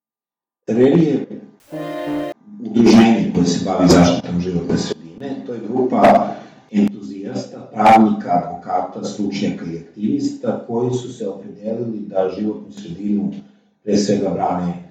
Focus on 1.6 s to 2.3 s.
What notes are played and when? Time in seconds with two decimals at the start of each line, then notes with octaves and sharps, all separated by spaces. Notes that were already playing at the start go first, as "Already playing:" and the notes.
1.71 D#3 D4 F4 C5 D#5
2.07 D3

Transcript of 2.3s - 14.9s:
udruženje koje se bavi zaštitom životne sredine, to je grupa entuzijasta, pravnika, advokata, stručnjaka i aktivista koji su se opredelili da životnu sredinu pre svega brane